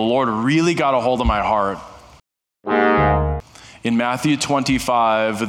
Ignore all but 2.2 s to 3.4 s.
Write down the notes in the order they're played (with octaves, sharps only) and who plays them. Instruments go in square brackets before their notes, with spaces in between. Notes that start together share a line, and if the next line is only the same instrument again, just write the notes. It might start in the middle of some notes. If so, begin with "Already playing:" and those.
[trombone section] G#2 [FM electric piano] A#3 G4
[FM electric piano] D2 A#4 F5